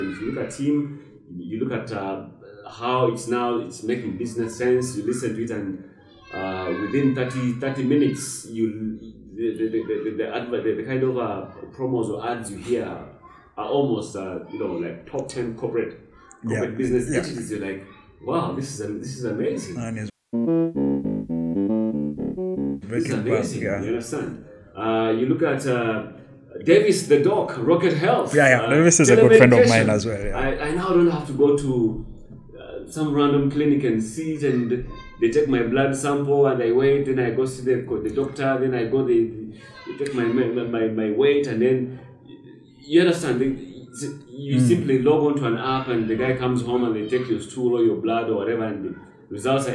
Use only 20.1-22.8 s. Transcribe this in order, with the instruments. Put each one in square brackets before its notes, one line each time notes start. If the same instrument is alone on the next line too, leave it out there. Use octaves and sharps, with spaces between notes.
[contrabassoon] A#2
E3
C#2
G#1
E2
G2
A2
D2
D1
F#3
C#2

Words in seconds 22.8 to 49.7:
breaking yeah. You understand? Uh, you look at. Uh, Davis the doc, Rocket Health. Yeah, yeah, uh, Davis is a good friend of mine as well, yeah. I, I now don't have to go to uh, some random clinic and sit and they take my blood sample and I wait, then I go see the, the doctor, then I go, they, they take my, my, my, my weight and then you understand, they, you Hmm. simply log onto an app and the guy comes home and they take your stool or your blood or whatever and the results are